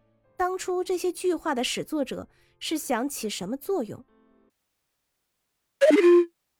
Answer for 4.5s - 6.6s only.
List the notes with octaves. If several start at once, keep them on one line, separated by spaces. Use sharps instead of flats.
C#5
D#5
D4
G#4
F4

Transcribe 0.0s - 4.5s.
当初这些巨画的始作者是想起什么作用？